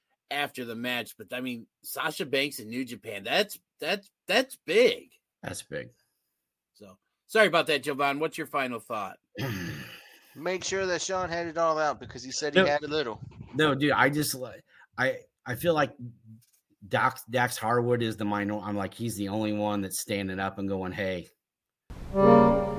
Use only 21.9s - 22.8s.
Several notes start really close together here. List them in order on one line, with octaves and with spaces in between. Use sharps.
G3 C#3 A#3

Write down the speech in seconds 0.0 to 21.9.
after the match. But I mean, Sasha Banks in New Japan, that's that's that's big. That's big. So sorry about that, Jovan. What's your final thought? Make sure that Sean had it all out because he said he No. had a little. No, dude, I just like I I feel like Dax Dax Harwood is the minor. I'm like he's the only one that's standing up and going, "Hey,